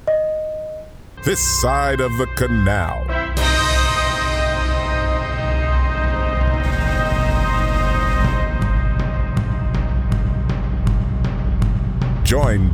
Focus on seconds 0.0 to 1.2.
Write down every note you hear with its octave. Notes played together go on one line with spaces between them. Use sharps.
D#5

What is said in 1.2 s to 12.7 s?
this side of the canal. Join